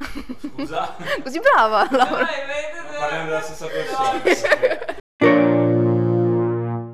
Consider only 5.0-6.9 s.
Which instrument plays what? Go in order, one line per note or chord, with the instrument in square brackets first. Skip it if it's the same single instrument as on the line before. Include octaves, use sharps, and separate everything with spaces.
[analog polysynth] A#2 [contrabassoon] F3 [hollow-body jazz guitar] D4 A#4 C#5